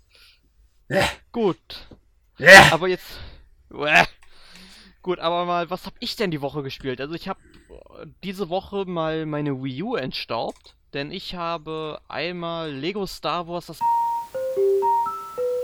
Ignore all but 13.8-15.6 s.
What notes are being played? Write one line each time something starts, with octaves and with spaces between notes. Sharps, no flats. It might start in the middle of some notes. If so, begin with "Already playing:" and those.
A#5
C5
G4
A#5
E6
B4